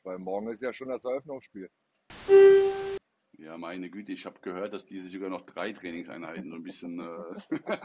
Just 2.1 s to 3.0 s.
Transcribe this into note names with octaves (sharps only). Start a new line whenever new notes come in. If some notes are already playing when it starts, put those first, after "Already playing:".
G4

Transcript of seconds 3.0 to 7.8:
Ja, meine Güte, ich habe gehört, dass die sich sogar noch drei Trainingseinheiten so ein bisschen. Äh,